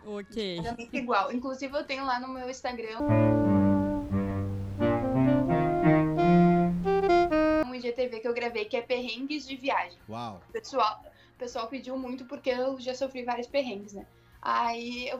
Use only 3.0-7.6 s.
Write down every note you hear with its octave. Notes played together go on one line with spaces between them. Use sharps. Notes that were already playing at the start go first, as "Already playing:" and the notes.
Already playing: D4
A2
G2
G2
A#2 D4
C4
C3
D4
D#3 F4
D#3
F3 F4
G4
G4
F4
D#4